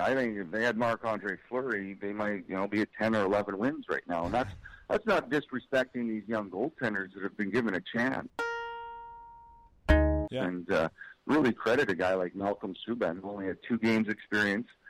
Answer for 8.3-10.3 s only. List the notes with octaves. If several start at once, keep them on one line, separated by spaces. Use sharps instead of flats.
A#4
D2 G#3 D#4 F4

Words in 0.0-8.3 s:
I think if they had Marc Andre Fleury, they might, you know, be at ten or eleven wins right now. And that's that's not disrespecting these young goaltenders that have been given a chance.